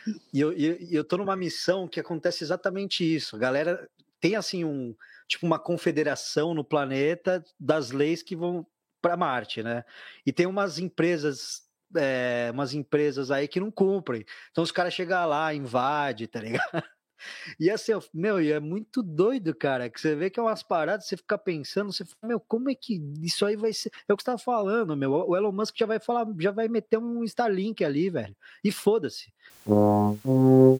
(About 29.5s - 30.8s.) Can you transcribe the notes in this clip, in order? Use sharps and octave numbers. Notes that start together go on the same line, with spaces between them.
G#2
C3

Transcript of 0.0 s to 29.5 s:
e eu, eu, eu tô numa missão que acontece exatamente isso. A galera tem assim um tipo uma confederação no planeta das leis que vão para Marte, né? E tem umas empresas é, umas empresas aí que não cumprem. Então os caras chegam lá, invade, tá ligado? E assim, meu, e é muito doido, cara, que você vê que é umas paradas, você fica pensando, você fala, meu, como é que isso aí vai ser? É o que você tava falando, meu, o Elon Musk já vai falar, já vai meter um Starlink ali, velho, e foda-se,